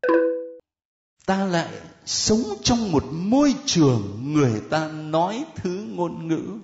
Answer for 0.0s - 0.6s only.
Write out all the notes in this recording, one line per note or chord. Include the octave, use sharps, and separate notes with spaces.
B4
E4
B4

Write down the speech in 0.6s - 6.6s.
ta lại sống trong một môi trường người ta nói thứ ngôn ngữ